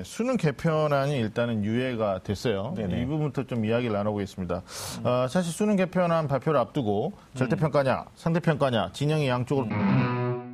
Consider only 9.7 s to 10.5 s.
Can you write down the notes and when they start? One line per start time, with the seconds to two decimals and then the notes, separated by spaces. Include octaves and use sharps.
9.71 G#2
9.80 G2
9.88 C3
9.97 B2